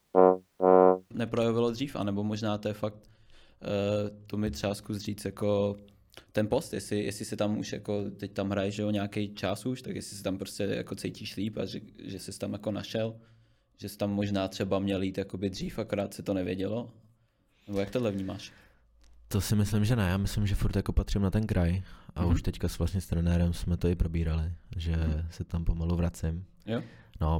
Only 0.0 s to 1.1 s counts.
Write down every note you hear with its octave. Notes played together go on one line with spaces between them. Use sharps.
F#2
F#2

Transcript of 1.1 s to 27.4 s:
neprojevilo dřív, anebo možná to je fakt, to mi třeba zkus říct jako ten post, jestli, jestli se tam už jako, teď tam hraješ, nějaký čas už, tak jestli se tam prostě jako cítíš líp a že, že jsi tam jako našel, že jsi tam možná třeba měl jít jakoby dřív, akorát se to nevědělo, nebo jak tohle vnímáš? To si myslím, že ne. Já myslím, že furt jako patřím na ten kraj a Mhm. mm-hmm. už teďka s vlastně s trenérem jsme to i probírali, že Mhm. mm-hmm. se tam pomalu vracím. Jo? No,